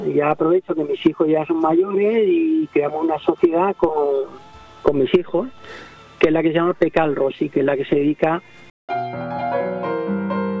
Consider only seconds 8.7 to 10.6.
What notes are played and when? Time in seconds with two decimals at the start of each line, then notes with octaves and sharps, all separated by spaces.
8.89 B2 F5 G5
9.13 E2
9.21 G5
9.31 G#5
9.36 E2 F5 G5
9.52 B4 C#5
9.60 F#3
9.83 E3 A#4 C5
10.07 G2
10.30 G2 A#4 C5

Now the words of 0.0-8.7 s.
Ya aprovecho que mis hijos ya son mayores y creamos una sociedad con, con mis hijos, que es la que se llama Pecal Rossi, que es la que se dedica